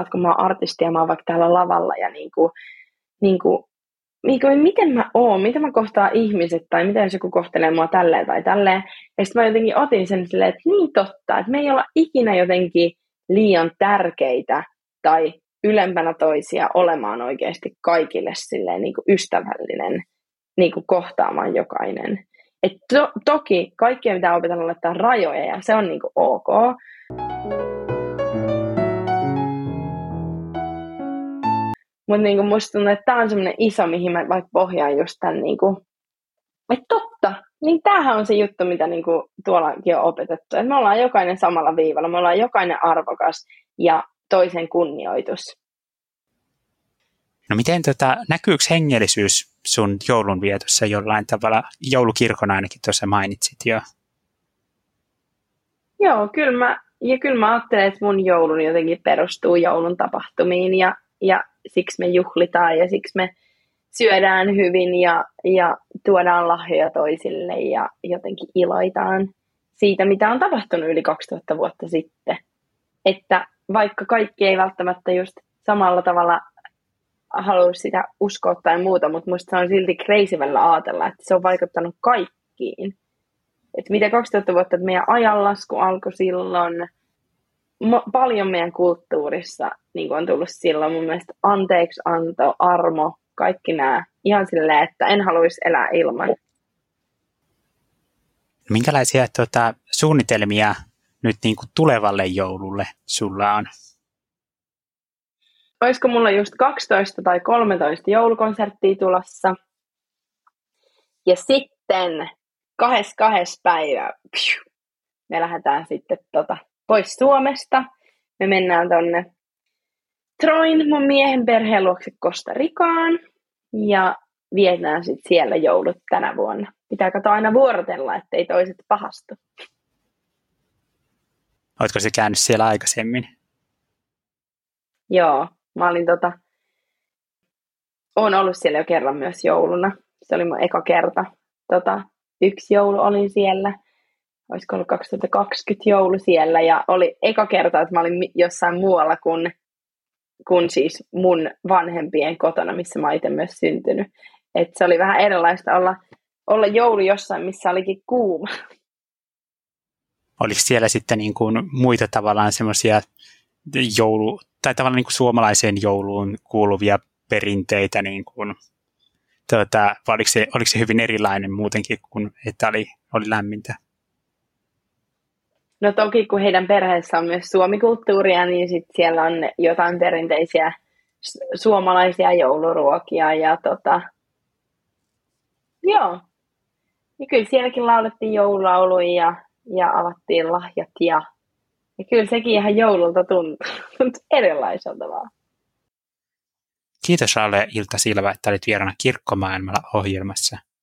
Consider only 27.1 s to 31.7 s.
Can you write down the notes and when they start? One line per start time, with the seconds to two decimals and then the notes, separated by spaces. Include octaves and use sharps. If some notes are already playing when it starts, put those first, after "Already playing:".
Already playing: B1
27.18 G#5
27.30 F#5
27.44 G#3
27.51 C#5
27.59 B4
27.89 B1 B4
28.19 C#5
28.33 A2
28.42 C#5
28.48 D5
28.77 F#3 E5
29.07 F#5
29.22 C#3
29.36 G#5
29.66 E1
30.10 E2
30.54 E4 F#5
30.99 C#4
31.43 A2 A5